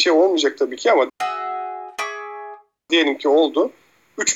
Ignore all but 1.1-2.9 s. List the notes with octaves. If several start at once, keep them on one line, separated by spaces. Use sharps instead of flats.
F#4 G#4 E5 E6
G#4 E5 C#6 D6